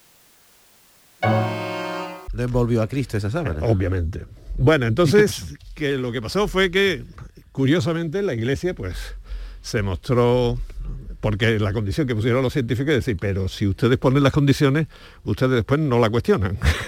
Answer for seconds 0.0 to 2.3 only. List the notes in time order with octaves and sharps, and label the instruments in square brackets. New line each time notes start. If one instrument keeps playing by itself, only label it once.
[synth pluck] A2 C#5 F#5 [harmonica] F3 F#3 D#4